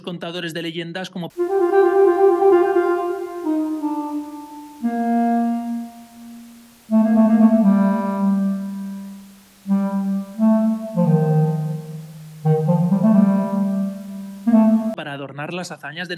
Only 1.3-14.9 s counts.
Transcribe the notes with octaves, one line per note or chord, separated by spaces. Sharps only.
F4
G4
F4
G4
F4
G4
F4
G4
F4
G4
F4
G4
F4
D#4
D4
A#3
A3
A#3
A3
A#3
A3
G3
G3
A3
F3
D#3
D#3
F3
G3
A3
G3
A#3
A3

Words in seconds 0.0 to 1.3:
contadores de leyendas como